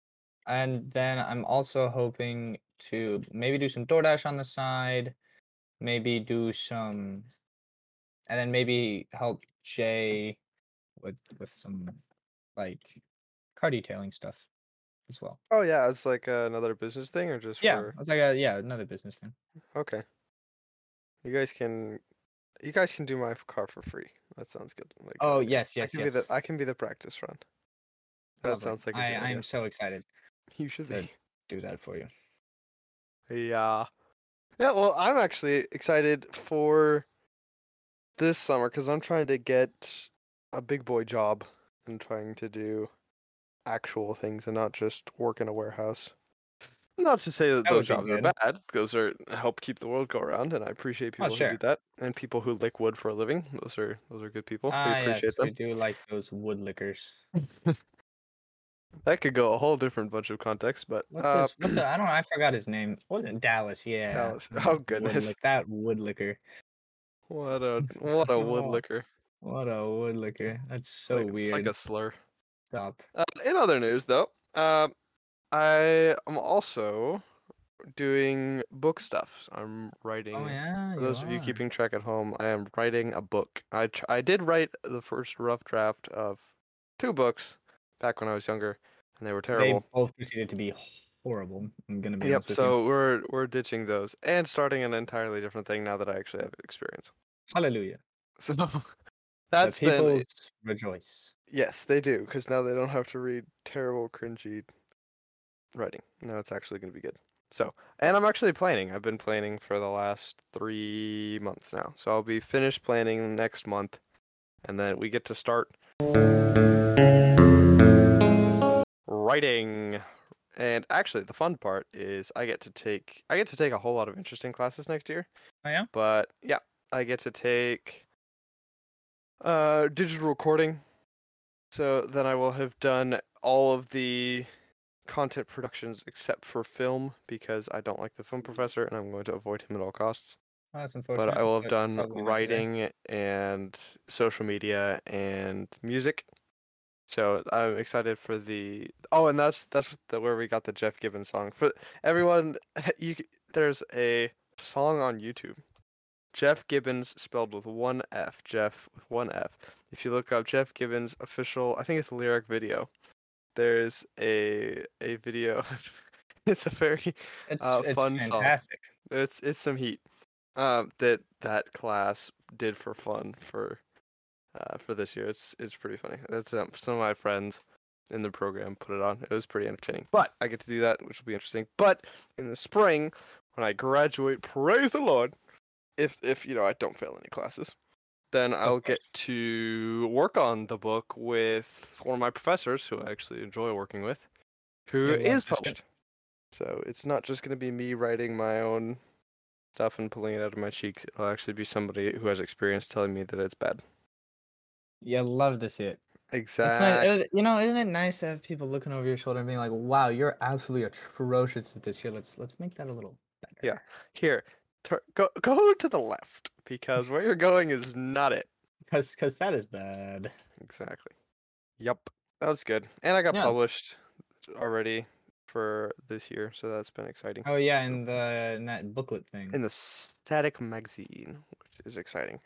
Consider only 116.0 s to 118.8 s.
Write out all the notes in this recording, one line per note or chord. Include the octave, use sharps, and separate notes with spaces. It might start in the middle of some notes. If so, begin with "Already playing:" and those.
Already playing: D3
A2
A2
C#3
F2
A2
G#3
C#4